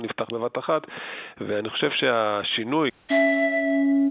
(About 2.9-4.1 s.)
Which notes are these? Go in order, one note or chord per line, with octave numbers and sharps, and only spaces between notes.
C#4 E5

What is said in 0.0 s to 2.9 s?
נפתח בבת אחת, ואני חושב שהשינוי,